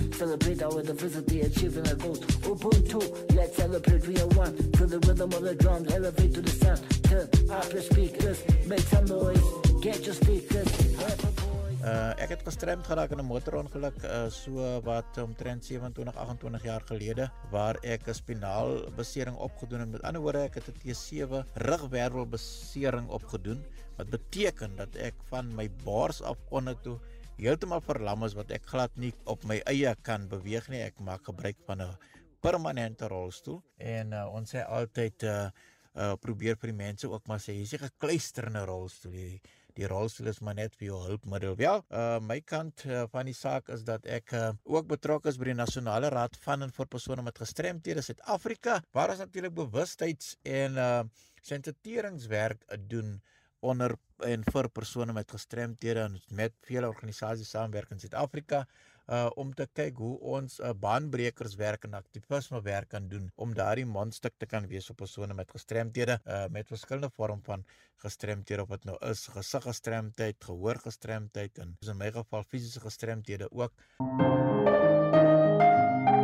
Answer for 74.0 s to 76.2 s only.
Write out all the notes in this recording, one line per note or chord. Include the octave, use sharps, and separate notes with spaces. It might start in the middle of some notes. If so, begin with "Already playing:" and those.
Already playing: C3
D2 C5
G#3
D5
D#3
D#3 D#5
G#3
F5
C3
G#3 G5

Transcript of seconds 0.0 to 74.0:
Celebrate our diversity, achieving our goals. Ubuntu, let's celebrate, we are one. Feel the rhythm of the drums, elevate to the sound. Turn up your speakers, make some noise. Get your speakers, Uh ek het gestremd geraak in 'n motorongeluk uh so wat omtrent 27 28 jaar gelede waar ek 'n spinaal besering opgedoen het. Met ander woorde, ek het 'n T7 rugwervel besering opgedoen wat beteken dat ek van my bors af onder toe heeltemal verlam is wat ek glad nie op my eie kan beweeg nie. Ek maak gebruik van 'n permanente rolstoel en uh, ons sê altyd uh uh probeer vir die mense ook maar sê jy's 'n gekluisterde rolstoel hier die rolstoel is maar net vir jou hulpmiddel. Wel, uh my kant uh, van die saak is dat ek uh, ook betrokke is by die Nasionale Raad van en vir persone met gestremthede Suid-Afrika waar ons natuurlik bewustheids en uh sensitiseringswerk doen onder en vir persone met gestremthede en met vele organisasies saamwerk in Suid-Afrika uh om te kyk hoe ons uh, baanbrekerswerk en aktivisme werk kan doen om daardie mondstuk te kan wees op persone met gestremthede uh met verskillende vorm van gestremthede of dit nou is gesiggestremdheid, gehoorgestremdheid en in my geval fisiese gestremthede ook